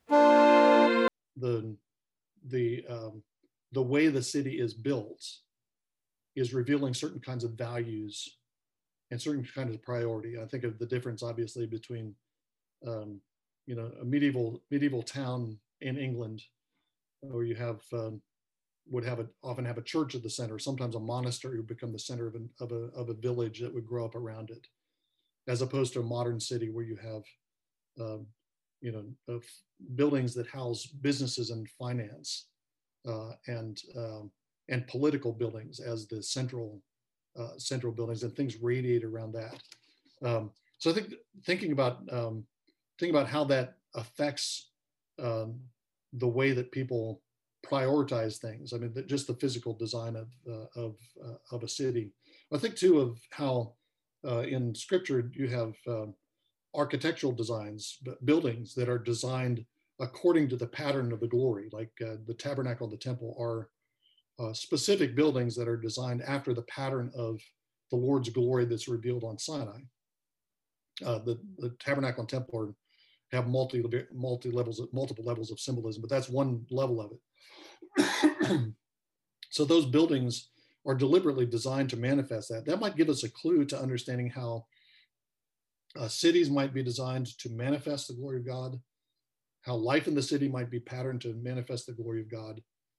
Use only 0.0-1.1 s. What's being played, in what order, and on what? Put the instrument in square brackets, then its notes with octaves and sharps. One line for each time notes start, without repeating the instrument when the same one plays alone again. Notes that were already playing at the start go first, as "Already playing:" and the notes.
[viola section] A#3 F4 C5 [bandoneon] D4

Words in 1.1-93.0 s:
the the um, the way the city is built is revealing certain kinds of values and certain kinds of priority. I think of the difference, obviously, between um, you know a medieval medieval town in England where you have um, would have a, often have a church at the center, sometimes a monastery would become the center of, an, of, a, of a village that would grow up around it. As opposed to a modern city where you have, um, you know, buildings that house businesses and finance uh, and um, and political buildings as the central uh, central buildings and things radiate around that. Um, so I think thinking about um, thinking about how that affects um, the way that people prioritize things. I mean, the, just the physical design of uh, of uh, of a city. I think too of how uh, in Scripture you have um, architectural designs, buildings that are designed according to the pattern of the glory, like uh, the tabernacle and the temple are uh, specific buildings that are designed after the pattern of the Lord's glory that's revealed on Sinai. Uh, the, the tabernacle and temple are, have multi multi levels multiple levels of symbolism, but that's one level of it. so those buildings are deliberately designed to manifest that. That might give us a clue to understanding how uh, cities might be designed to manifest the glory of God, how life in the city might be patterned to manifest the glory of God,